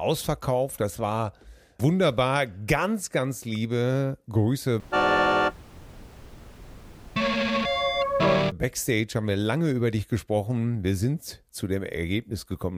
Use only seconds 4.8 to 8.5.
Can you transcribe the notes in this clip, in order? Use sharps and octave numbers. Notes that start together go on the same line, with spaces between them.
E2 G#2 F#4 D5 A5 F6
A3 A#3 C#5
F5
D3 F#3 G3 A#3 E4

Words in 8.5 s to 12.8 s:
backstage. Haben wir lange über dich gesprochen. Wir sind zu dem Ergebnis gekommen,